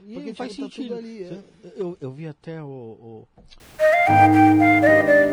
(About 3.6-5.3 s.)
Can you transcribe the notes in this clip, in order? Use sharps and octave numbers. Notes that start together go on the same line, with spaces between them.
D#5
F5
G#2 D#3 B3 D#4 G#4 G5
G5
F5
D5
G#3 D4 G4 B4 D#5
D5